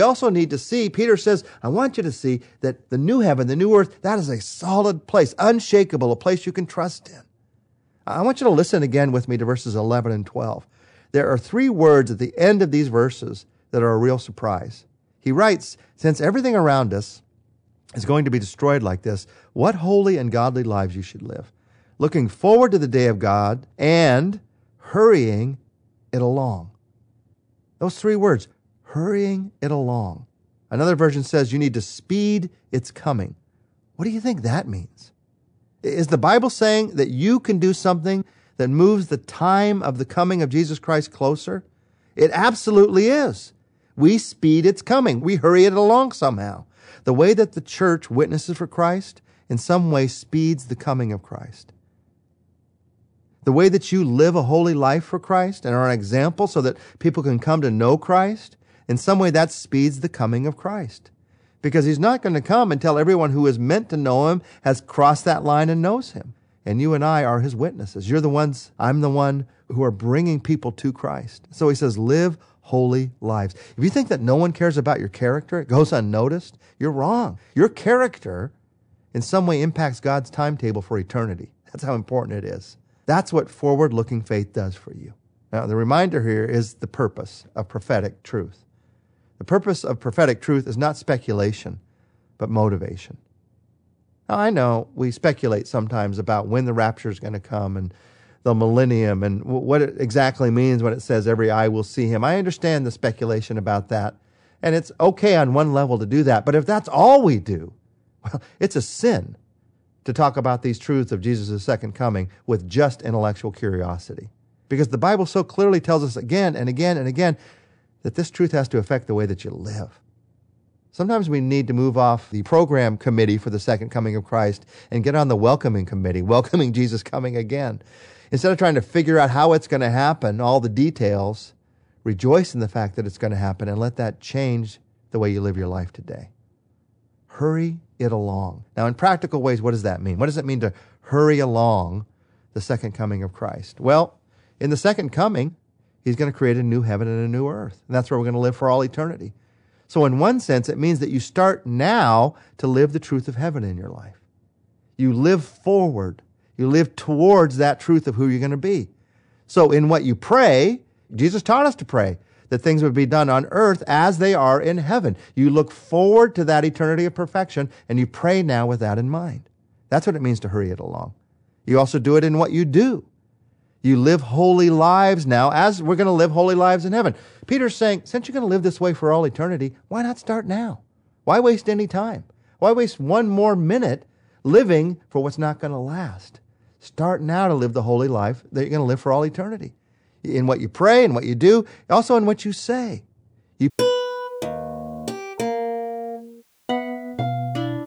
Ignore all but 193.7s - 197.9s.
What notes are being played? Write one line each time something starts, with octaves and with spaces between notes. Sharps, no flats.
B4
D#2
G4
A#3
B3 E5 F#5 B6
B2 F5
D4 E4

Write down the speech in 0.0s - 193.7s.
also need to see, Peter says, I want you to see that the new heaven, the new earth, that is a solid place, unshakable, a place you can trust in. I want you to listen again with me to verses 11 and 12. There are three words at the end of these verses that are a real surprise. He writes, Since everything around us is going to be destroyed like this, what holy and godly lives you should live, looking forward to the day of God and hurrying it along. Those three words, hurrying it along. Another version says you need to speed its coming. What do you think that means? Is the Bible saying that you can do something that moves the time of the coming of Jesus Christ closer? It absolutely is. We speed its coming. We hurry it along somehow. The way that the church witnesses for Christ in some way speeds the coming of Christ. The way that you live a holy life for Christ and are an example so that people can come to know Christ, in some way that speeds the coming of Christ. Because he's not going to come until everyone who is meant to know him has crossed that line and knows him. And you and I are his witnesses. You're the ones, I'm the one who are bringing people to Christ. So he says, live holy lives. If you think that no one cares about your character, it goes unnoticed, you're wrong. Your character in some way impacts God's timetable for eternity. That's how important it is. That's what forward looking faith does for you. Now, the reminder here is the purpose of prophetic truth. The purpose of prophetic truth is not speculation, but motivation. Now, I know we speculate sometimes about when the rapture is going to come and the millennium and what it exactly means when it says every eye will see him. I understand the speculation about that. And it's okay on one level to do that. But if that's all we do, well, it's a sin to talk about these truths of Jesus' second coming with just intellectual curiosity. Because the Bible so clearly tells us again and again and again that this truth has to affect the way that you live. Sometimes we need to move off the program committee for the second coming of Christ and get on the welcoming committee, welcoming Jesus coming again. Instead of trying to figure out how it's going to happen, all the details, rejoice in the fact that it's going to happen and let that change the way you live your life today. Hurry it along. Now, in practical ways, what does that mean? What does it mean to hurry along the second coming of Christ? Well, in the second coming, he's going to create a new heaven and a new earth. And that's where we're going to live for all eternity. So, in one sense, it means that you start now to live the truth of heaven in your life. You live forward. You live towards that truth of who you're going to be. So, in what you pray, Jesus taught us to pray that things would be done on earth as they are in heaven. You look forward to that eternity of perfection and you pray now with that in mind. That's what it means to hurry it along. You also do it in what you do. You live holy lives now as we're going to live holy lives in heaven. Peter's saying, since you're going to live this way for all eternity, why not start now? Why waste any time? Why waste one more minute living for what's not going to last? Start now to live the holy life that you're going to live for all eternity. In what you pray and what you do, also in what you say. You